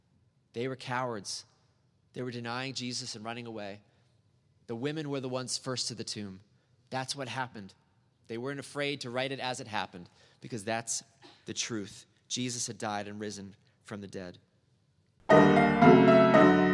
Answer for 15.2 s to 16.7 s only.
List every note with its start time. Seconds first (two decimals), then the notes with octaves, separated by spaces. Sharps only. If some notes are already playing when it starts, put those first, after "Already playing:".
15.29 D#2 D3 G3 A#3 D#5
15.56 F5
15.82 F2 C#3 F#3 A3 F5
16.07 E5
16.33 F#2 D3 F#3 D#5